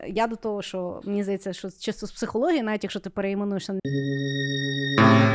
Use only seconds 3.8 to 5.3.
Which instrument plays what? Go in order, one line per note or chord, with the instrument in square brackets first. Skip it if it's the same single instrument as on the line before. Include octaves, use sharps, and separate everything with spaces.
[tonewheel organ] C#3 A#6
[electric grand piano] A2 C3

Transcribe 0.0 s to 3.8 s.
Я до того, що мені здається, що чисто з психології, навіть якщо ти переіменуєшся на